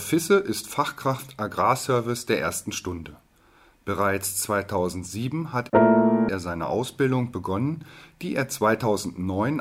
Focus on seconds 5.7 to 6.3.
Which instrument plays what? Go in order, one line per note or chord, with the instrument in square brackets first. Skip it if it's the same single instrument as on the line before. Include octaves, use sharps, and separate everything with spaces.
[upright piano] A#2 A3 E4 A#4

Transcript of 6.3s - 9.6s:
er seine Ausbildung begonnen, die er 2009